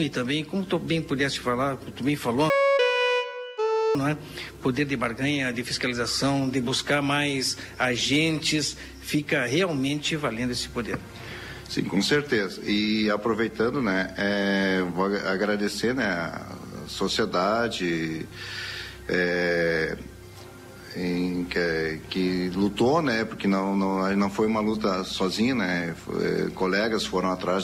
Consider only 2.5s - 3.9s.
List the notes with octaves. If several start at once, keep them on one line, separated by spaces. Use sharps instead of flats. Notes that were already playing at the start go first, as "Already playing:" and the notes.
Already playing: C#5
B4
A4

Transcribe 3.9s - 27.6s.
não é? Poder de barganha, de fiscalização, de buscar mais agentes, fica realmente valendo esse poder. Sim, com certeza. E aproveitando, né, é, vou agradecer, né, a sociedade, é, em, que, que, lutou, né? Porque não, não, não foi uma luta sozinha, né? Foi, colegas foram atrás